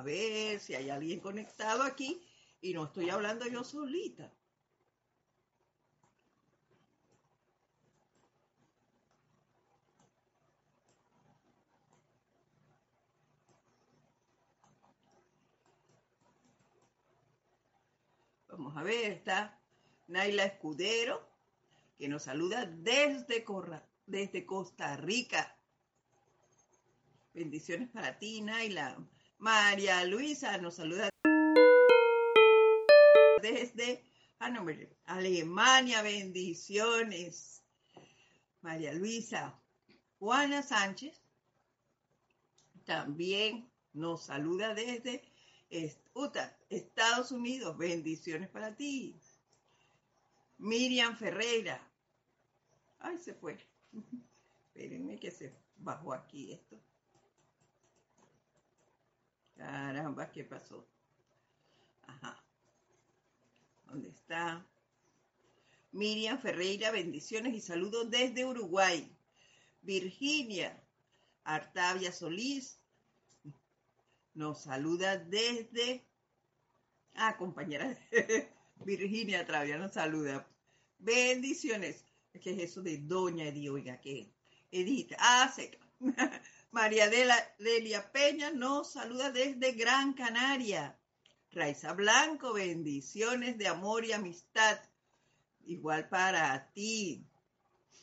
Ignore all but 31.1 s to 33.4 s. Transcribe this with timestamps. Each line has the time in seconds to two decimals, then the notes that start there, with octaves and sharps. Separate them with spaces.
31.25 D#4
31.56 B4
31.89 A#4
32.36 A4
32.89 D5
33.15 A4